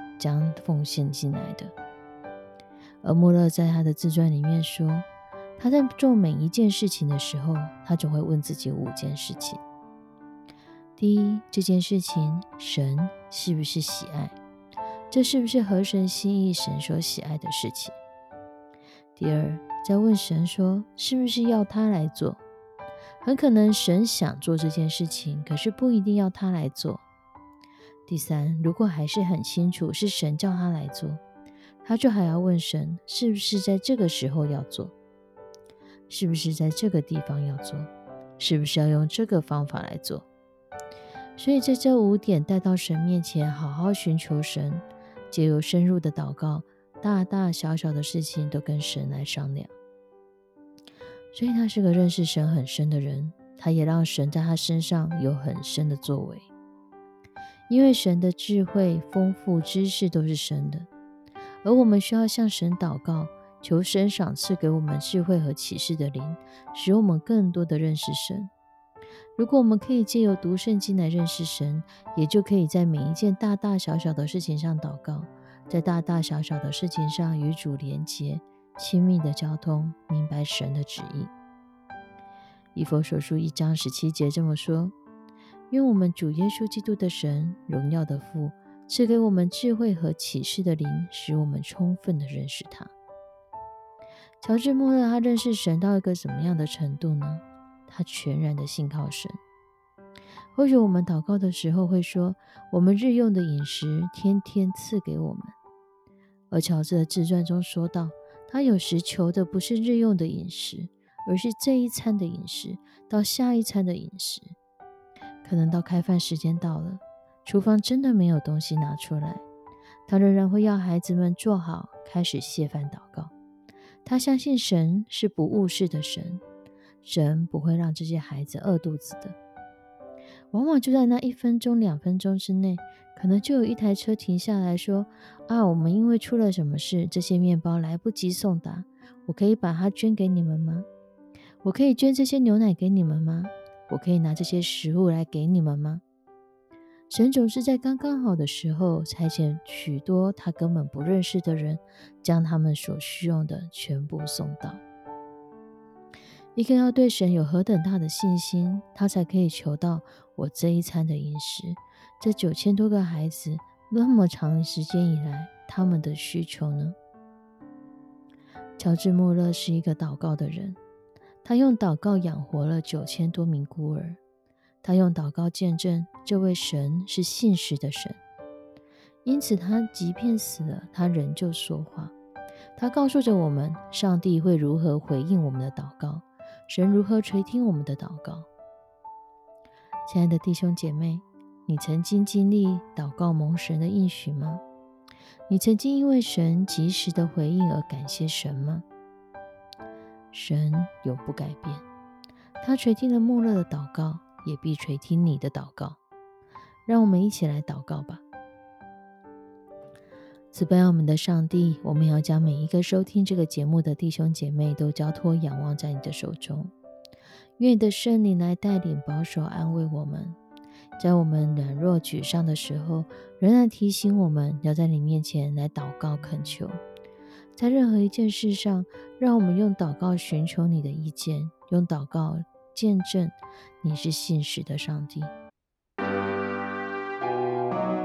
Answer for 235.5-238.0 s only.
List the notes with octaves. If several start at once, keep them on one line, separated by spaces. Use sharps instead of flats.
G2 B3 D4 G4
B2 F4 G5 G#5
F#3 D#4 D6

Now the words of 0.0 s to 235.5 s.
将奉献进来的。而穆勒在他的自传里面说，他在做每一件事情的时候，他总会问自己五件事情：第一，这件事情神是不是喜爱？这是不是合神心意、神所喜爱的事情？第二，在问神说，是不是要他来做？很可能神想做这件事情，可是不一定要他来做。第三，如果还是很清楚是神叫他来做，他就还要问神，是不是在这个时候要做？是不是在这个地方要做？是不是要用这个方法来做？所以在这五点带到神面前，好好寻求神。借由深入的祷告，大大小小的事情都跟神来商量。所以他是个认识神很深的人，他也让神在他身上有很深的作为。因为神的智慧丰富，知识都是神的，而我们需要向神祷告，求神赏赐给我们智慧和启示的灵，使我们更多的认识神。如果我们可以借由读圣经来认识神，也就可以在每一件大大小小的事情上祷告，在大大小小的事情上与主连结，亲密的交通，明白神的旨意。以佛所书一章十七节这么说：愿我们主耶稣基督的神，荣耀的父，赐给我们智慧和启示的灵，使我们充分的认识他。乔治·穆勒他认识神到一个什么样的程度呢？他全然的信靠神。或许我们祷告的时候会说：“我们日用的饮食，天天赐给我们。”而乔治的自传中说到，他有时求的不是日用的饮食，而是这一餐的饮食到下一餐的饮食。可能到开饭时间到了，厨房真的没有东西拿出来，他仍然会要孩子们做好，开始谢饭祷告。他相信神是不误事的神。神不会让这些孩子饿肚子的。往往就在那一分钟、两分钟之内，可能就有一台车停下来说：“啊，我们因为出了什么事，这些面包来不及送达，我可以把它捐给你们吗？”我可以捐这些牛奶给你们吗？我可以拿这些食物来给你们吗？神总是在刚刚好的时候，差遣许多他根本不认识的人，将他们所需用的全部送到。一个要对神有何等大的信心，他才可以求到我这一餐的饮食。这九千多个孩子，那么长时间以来，他们的需求呢？乔治·穆勒是一个祷告的人，他用祷告养活了九千多名孤儿。他用祷告见证，这位神是信实的神，因此他即便死了，他仍旧说话。他告诉着我们，上帝会如何回应我们的祷告，神如何垂听我们的祷告。亲爱的弟兄姐妹，你曾经经历祷告蒙神的应许吗？你曾经因为神及时的回应而感谢神吗？神永不改变，他垂听了穆勒的祷告。也必垂听你的祷告，让我们一起来祷告吧。慈悲我们的上帝，我们要将每一个收听这个节目的弟兄姐妹都交托仰望在你的手中，愿你的圣灵来带领、保守、安慰我们，在我们软弱、沮丧的时候，仍然提醒我们要在你面前来祷告、恳求。在任何一件事上，让我们用祷告寻求你的意见，用祷告。见证你是信实的上帝，